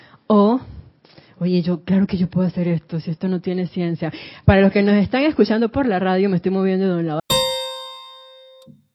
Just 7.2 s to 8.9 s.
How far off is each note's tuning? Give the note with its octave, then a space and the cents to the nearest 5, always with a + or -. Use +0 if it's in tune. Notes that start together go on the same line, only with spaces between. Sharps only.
C5 +0 A#5 +0